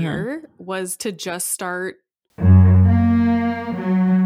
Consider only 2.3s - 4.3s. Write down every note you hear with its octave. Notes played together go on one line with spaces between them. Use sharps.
F#2
A#3
F#3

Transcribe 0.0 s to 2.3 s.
year was to just start.